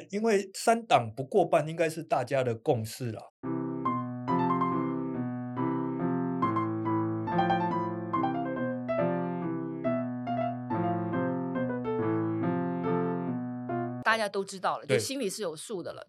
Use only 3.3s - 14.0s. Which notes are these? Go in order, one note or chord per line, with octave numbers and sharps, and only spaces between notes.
C3 E3
B2 C6
C3 F3 B5
A5
C6
C6
C3 E3
B2
C3 E3 B5
C3 F3
A2 E3 C6
C6
A2 E3 B5
A2 F3 A5
G5
G5
A5
A2 F3 B5
C3 E3 C6
G5
F5
C5
B2 C5
E5
C3 F3 D5
C3 E3
B2 E5
B2 F5
E5
F5
A2 F3 A5
F5
C3 F3 C5
B2 C5
B4
A4
A2 E3
C3 F3
C3 F3 A4
B2
B2 F4